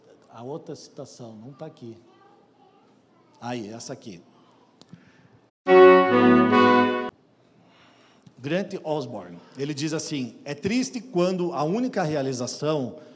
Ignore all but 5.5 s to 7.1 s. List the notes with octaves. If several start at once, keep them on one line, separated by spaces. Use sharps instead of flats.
F#3 C#4 F#4
A2 F#3 B3 F#4
G#2 G#3 B3 F#4 B4